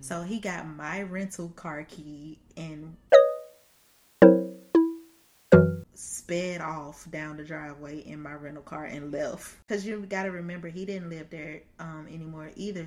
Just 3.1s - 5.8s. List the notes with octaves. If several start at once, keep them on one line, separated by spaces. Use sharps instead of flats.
B4 C#5 D#5 D#6
F#3 C4 E4 A#4 C5 C#5
E4
F#2 E3 F#3 F#4 B4 F6